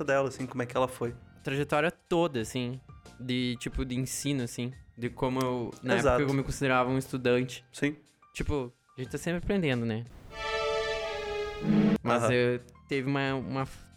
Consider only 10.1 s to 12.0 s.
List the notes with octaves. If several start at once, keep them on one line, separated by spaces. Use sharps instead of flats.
A4 D5 E5
G#4
D#3 F#3 G#3 A3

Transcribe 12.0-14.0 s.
Mas Aham. eu teve uma, uma.